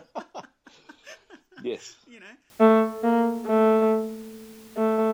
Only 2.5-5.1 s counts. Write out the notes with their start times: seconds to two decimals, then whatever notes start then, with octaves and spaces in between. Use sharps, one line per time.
2.60 A3
3.03 A#3
3.46 A3
4.77 A3